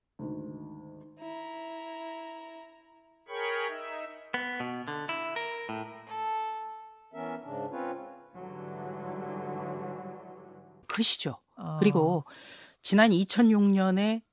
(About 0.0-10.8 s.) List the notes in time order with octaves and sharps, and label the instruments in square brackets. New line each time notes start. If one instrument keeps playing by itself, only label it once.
[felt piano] D2 G#2 D#3
[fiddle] E4 A#5
[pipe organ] G#4 A#4 C#5 G5 B5 C#6
D#4 E5
[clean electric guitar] B3
B2
D3
E4
A#4
A2
[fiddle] A4
[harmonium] E3 B3 C#4 A#4 E5
G#2 C#3 D4
C4 C#4 F4 B4 C#5
[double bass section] G#2 D3 E3 F#3 G3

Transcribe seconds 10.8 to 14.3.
크시죠. 아. 그리고 지난 2006년에